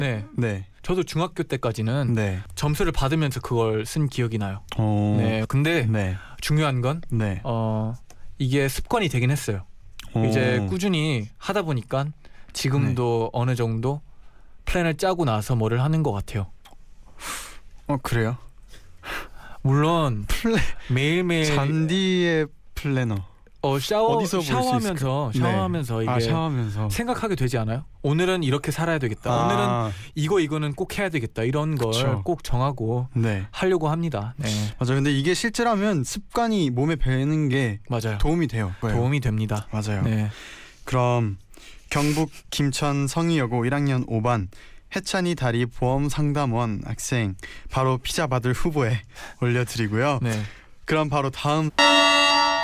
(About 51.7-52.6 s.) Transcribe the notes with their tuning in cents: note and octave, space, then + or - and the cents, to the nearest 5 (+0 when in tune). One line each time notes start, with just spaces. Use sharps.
D4 -35 E5 +10 A#5 +0